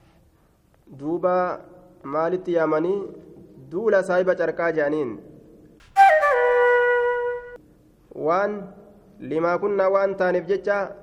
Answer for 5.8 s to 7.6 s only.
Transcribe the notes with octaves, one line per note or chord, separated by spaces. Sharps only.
G5
D#5
D5
B4